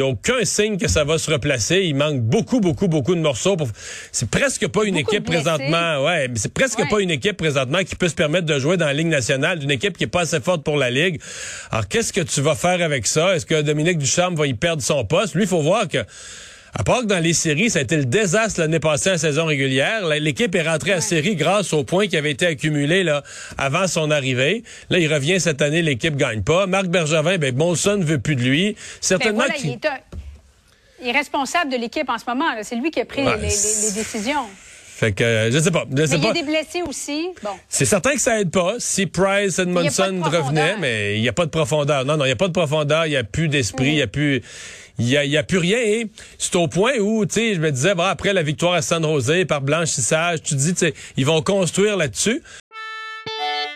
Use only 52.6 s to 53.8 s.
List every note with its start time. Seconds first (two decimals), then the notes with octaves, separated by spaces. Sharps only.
52.74 A4
53.27 A4
53.40 D4 F#5